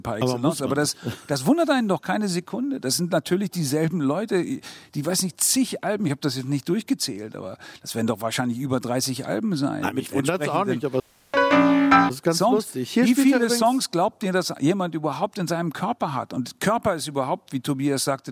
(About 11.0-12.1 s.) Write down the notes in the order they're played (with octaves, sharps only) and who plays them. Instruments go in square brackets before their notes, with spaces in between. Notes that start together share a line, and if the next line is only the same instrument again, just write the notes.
[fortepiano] C#4 B4
[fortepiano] A#1 D4 [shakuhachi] C#4
[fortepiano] A#1 G5 E6